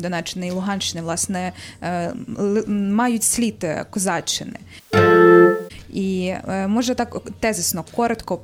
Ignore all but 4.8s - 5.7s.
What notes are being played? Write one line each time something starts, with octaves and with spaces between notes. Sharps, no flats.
F3 G#3 F4 A4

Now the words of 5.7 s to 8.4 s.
І може так тезисно, коротко